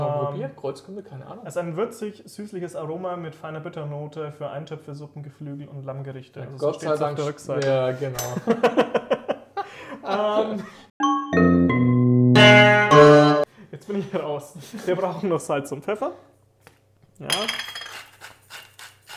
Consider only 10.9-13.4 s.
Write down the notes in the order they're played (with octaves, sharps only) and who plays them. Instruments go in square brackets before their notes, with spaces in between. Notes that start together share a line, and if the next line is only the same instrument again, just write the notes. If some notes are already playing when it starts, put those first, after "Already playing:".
[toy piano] D4 C#6
[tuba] F2 [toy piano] A#4 E5
[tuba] B2 [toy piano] F#4
[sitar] G#3 [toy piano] D#5 E5 A5
[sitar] D3 [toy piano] A4 C6 C#6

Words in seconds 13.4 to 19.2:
jetzt bin ich hier raus. Wir brauchen noch Salz und Pfeffer. Ja.